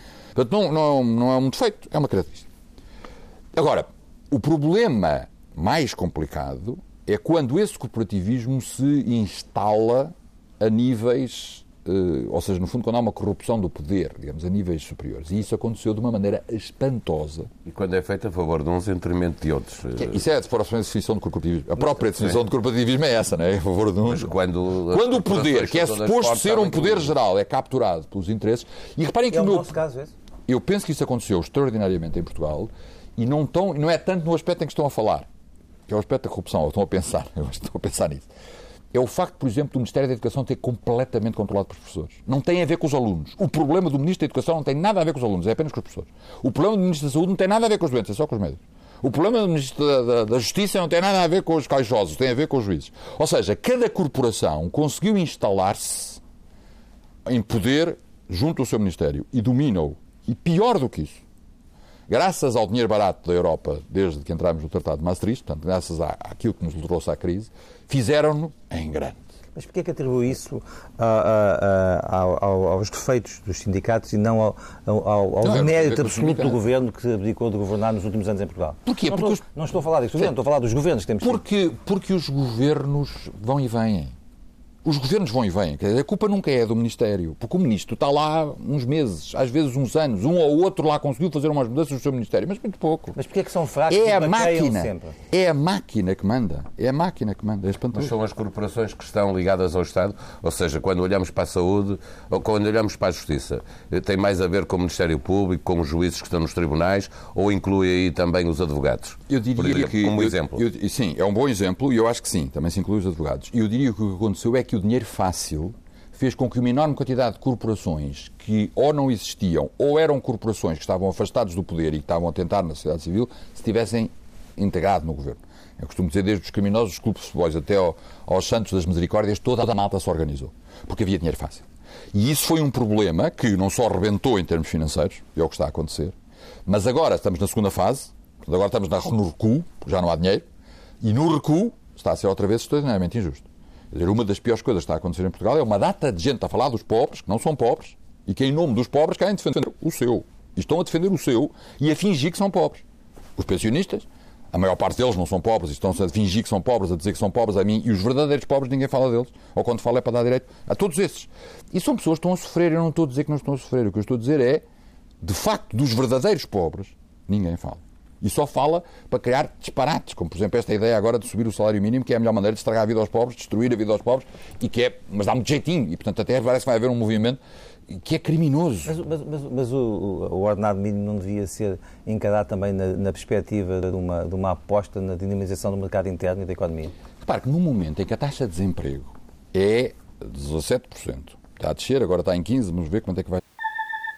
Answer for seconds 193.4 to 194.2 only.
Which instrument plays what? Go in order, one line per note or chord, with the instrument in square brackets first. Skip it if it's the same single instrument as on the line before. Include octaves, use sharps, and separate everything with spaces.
[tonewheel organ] A5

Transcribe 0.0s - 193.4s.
Portanto, não, não, não é um defeito, é uma característica. Agora, o problema mais complicado é quando esse corporativismo se instala a níveis Uh, ou seja, no fundo, quando há uma corrupção do poder, digamos, a níveis superiores. E isso aconteceu de uma maneira espantosa. E quando é feito a favor de uns em detrimento de outros. É, isso é a definição de corporativismo. A própria definição de corporativismo é essa, não é? A favor de uns. Mas quando, quando o poder, que é suposto ser um poder geral, é capturado pelos interesses. E reparem que é o meu. nosso caso esse? Eu penso que isso aconteceu extraordinariamente em Portugal e não, tão, não é tanto no aspecto em que estão a falar, que é o aspecto da corrupção, estão a pensar, eu a pensar nisso é o facto, por exemplo, do Ministério da Educação ter completamente controlado pelos professores. Não tem a ver com os alunos. O problema do Ministro da Educação não tem nada a ver com os alunos, é apenas com os professores. O problema do Ministro da Saúde não tem nada a ver com os doentes, é só com os médicos. O problema do Ministro da, da, da, Justiça não tem nada a ver com os caixosos, tem a ver com os juízes. Ou seja, cada corporação conseguiu instalar-se em poder junto ao seu Ministério e domina-o. E pior do que isso, graças ao dinheiro barato da Europa, desde que entramos no Tratado de Maastricht, portanto, graças à, àquilo que nos trouxe à crise, fizeram-no em grande. Mas porquê é que atribui isso a, a, a, aos defeitos dos sindicatos e não ao, ao, ao não, demérito absoluto do governo que abdicou de governar nos últimos anos em Portugal? Porquê? Não, porque estou, os... não estou a falar governo, estou a falar dos governos que temos porque, porque os governos vão e vêm. Os governos vão e vêm. Quer dizer, a culpa nunca é do Ministério. Porque o Ministro está lá uns meses, às vezes uns anos. Um ou outro lá conseguiu fazer umas mudanças no seu Ministério, mas muito pouco. Mas porquê é que são fracos é a máquina sempre? É a máquina que manda. É a máquina que manda. É mas são as corporações que estão ligadas ao Estado? Ou seja, quando olhamos para a saúde ou quando olhamos para a Justiça, eh, tem mais a ver com o Ministério Público, com os juízes que estão nos tribunais ou inclui aí também os advogados? Eu diria exemplo, que... Como eu, exemplo. Eu, sim, é um bom exemplo e eu acho que sim, também se inclui os advogados. E eu diria que o que aconteceu é que o dinheiro fácil fez com que uma enorme quantidade de corporações que ou não existiam ou eram corporações que estavam afastados do poder e que estavam a tentar na sociedade civil se tivessem integrado no governo. Eu costumo dizer, desde os criminosos dos clubes de futebol até ao, aos santos das misericórdias, toda a malta se organizou, porque havia dinheiro fácil. E isso foi um problema que não só rebentou em termos financeiros, é o que está a acontecer, mas agora estamos na segunda fase, agora estamos no recuo, já não há dinheiro, e no recuo está a ser outra vez extraordinariamente injusto. Dizer, uma das piores coisas que está a acontecer em Portugal é uma data de gente a falar dos pobres, que não são pobres, e que em nome dos pobres querem defender o seu. E estão a defender o seu e a fingir que são pobres. Os pensionistas, a maior parte deles não são pobres, e estão a fingir que são pobres, a dizer que são pobres a mim, e os verdadeiros pobres ninguém fala deles, ou quando fala é para dar direito a todos esses. E são pessoas que estão a sofrer, eu não estou a dizer que não estão a sofrer, o que eu estou a dizer é, de facto, dos verdadeiros pobres, ninguém fala. E só fala para criar disparates, como por exemplo esta ideia agora de subir o salário mínimo, que é a melhor maneira de estragar a vida aos pobres, destruir a vida aos pobres, e que é, mas dá muito jeitinho, e portanto até parece que vai haver um movimento que é criminoso. Mas, mas, mas, mas o, o, ordenado mínimo não devia ser encarado também na, na, perspectiva de uma, de uma aposta na dinamização do mercado interno e da economia? Repare que no momento em que a taxa de desemprego é 17%, está a descer, agora está em 15%, vamos ver quanto é que vai